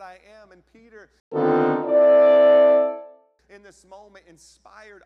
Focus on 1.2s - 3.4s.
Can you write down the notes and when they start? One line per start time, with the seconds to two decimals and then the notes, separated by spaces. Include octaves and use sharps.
1.33 D3 D#3 B3 C4 F4 A4
1.85 C4 E4 A4 D5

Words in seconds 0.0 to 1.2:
I am? And Peter,